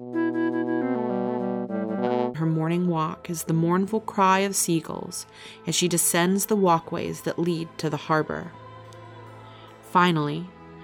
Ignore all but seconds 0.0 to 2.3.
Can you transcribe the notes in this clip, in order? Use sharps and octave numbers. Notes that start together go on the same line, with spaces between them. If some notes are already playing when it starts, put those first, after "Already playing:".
Already playing: B2
E4
E4
E4
E4
C4
A3
G3
A3
G3
A2 G3
G3
B2
B3
A3